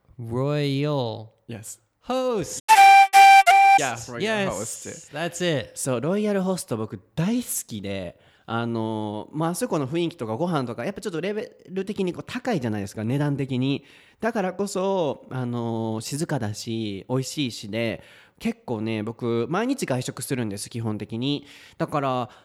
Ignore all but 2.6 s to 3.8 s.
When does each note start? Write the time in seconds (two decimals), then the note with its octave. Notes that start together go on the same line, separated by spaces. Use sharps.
2.69 A5
2.77 G5
3.14 G5
3.47 F5
3.51 G5